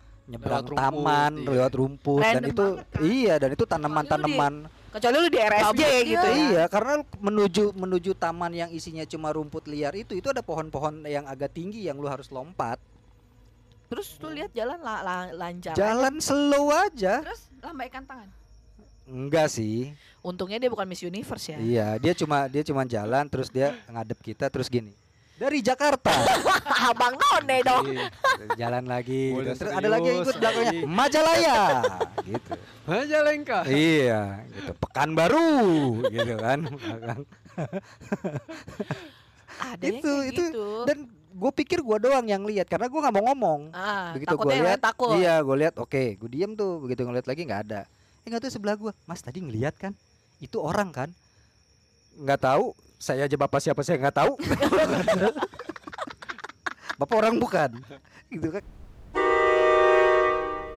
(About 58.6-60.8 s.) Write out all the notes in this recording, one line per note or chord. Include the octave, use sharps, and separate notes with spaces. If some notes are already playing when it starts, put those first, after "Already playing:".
D#4 F#4 G4 A#4 B4 D#5